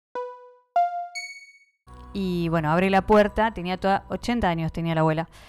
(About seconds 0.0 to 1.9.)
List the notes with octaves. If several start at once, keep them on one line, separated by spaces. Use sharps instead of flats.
B4
F5
C#7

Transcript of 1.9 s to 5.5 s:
y bueno, abre la puerta, tenía toda, 80 años tenía la abuela,